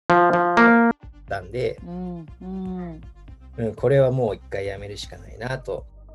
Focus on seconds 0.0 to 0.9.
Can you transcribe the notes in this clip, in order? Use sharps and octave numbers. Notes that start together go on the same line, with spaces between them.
F3
F3
A#3